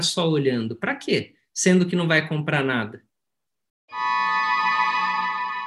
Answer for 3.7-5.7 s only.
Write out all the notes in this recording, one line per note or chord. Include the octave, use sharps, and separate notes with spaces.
A5 B5 C#6 D#6